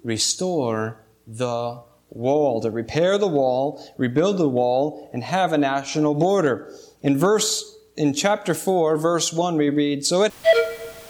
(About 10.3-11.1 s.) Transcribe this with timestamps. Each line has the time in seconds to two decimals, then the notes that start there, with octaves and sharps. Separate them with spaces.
10.44 E5
10.54 A#4